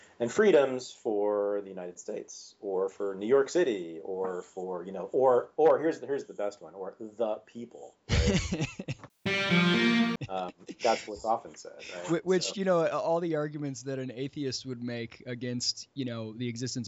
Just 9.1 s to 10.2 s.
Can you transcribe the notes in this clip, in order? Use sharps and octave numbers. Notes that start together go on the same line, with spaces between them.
G3
F3
A#3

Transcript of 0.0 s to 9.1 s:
and freedoms for the United States or for New York City or for you know or or here's the, here's the best one or the people. Right?